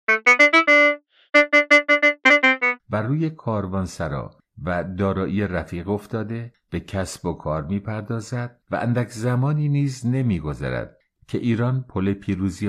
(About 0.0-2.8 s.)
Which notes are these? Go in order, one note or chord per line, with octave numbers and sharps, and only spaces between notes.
A3
B3
D4
E4
D4
D4
D4
D4
D4
D4
C4
D4
C4
B3